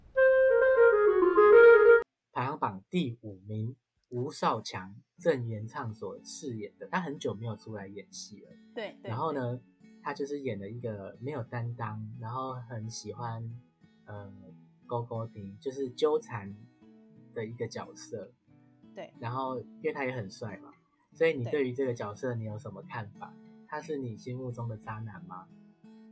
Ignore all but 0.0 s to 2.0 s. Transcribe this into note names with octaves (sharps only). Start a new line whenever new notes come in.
C5
A#4
C5
A#4
G#4
F#4
F4
G#4
A#4
A#4
G#4
A#4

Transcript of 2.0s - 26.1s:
排行榜第五名吴少强，郑元畅所饰演的，他很久没有出来演戏了。对，对，然后呢，他就是演了一个没有担当，然后很喜欢呃勾勾顶，就是纠缠的一个角色。对，然后因为他也很帅嘛，所以你对于这个角色你有什么看法？他是你心目中的渣男吗？